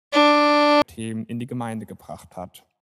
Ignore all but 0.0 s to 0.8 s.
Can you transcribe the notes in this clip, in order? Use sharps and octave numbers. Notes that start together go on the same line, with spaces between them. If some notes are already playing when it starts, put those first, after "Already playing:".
D4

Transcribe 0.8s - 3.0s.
Themen in die Gemeinde gebracht hat.